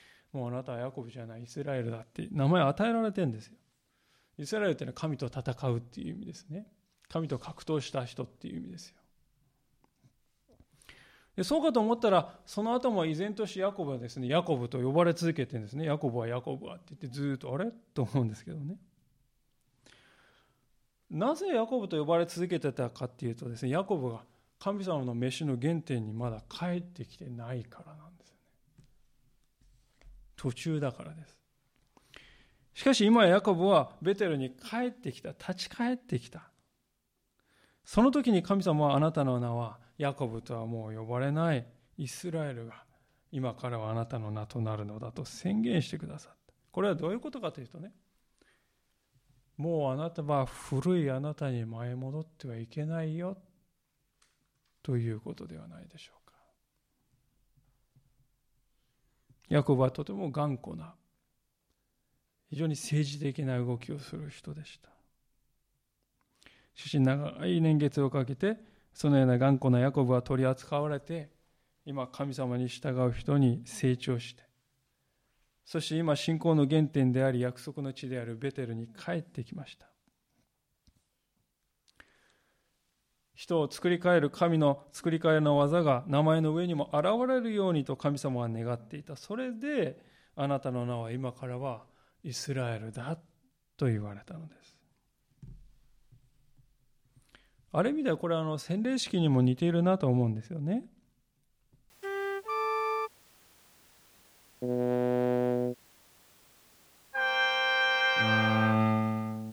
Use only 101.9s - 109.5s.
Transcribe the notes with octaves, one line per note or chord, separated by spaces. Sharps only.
G4
A4 D6
B2
A#3 C5 G5
A2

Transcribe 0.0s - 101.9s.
もうあなたはヤコブじゃない、イスラエルだって名前与えられてんですよ。イスラエルっていうのは神と戦うっていう意味ですね。神と格闘した人っていう意味ですよ。でそうかと思ったら、その後も依然としてヤコブはですね、ヤコブと呼ばれ続けてるんですね。ヤコブはヤコブはって言ってずっとあれ？と思うんですけどね。なぜヤコブと呼ばれ続けてたかっていうとですね、ヤコブが神様の飯の原点にまだ帰ってきてないからなんですよね。途中だからです。しかし今ヤコブはベテルに帰ってきた、立ち返ってきた。その時に神様はあなたの名はヤコブとはもう呼ばれないイスラエルが今からはあなたの名となるのだと宣言してくださった。これはどういうことかというとね、もうあなたは古いあなたに前戻ってはいけないよということではないでしょうか。ヤコブはとても頑固な、非常に政治的な動きをする人でした。しかし長い年月をかけて、そのような頑固なヤコブは取り扱われて、今神様に従う人に成長して、そして今信仰の原点であり約束の地であるベテルに帰ってきました。人を作り変える神の作り変えの技が名前の上にも現れるようにと神様は願っていた。それで、あなたの名は今からはイスラエルだと言われたのです。ある意味ではこれはあの洗礼式にも似ているなと思うんですよね。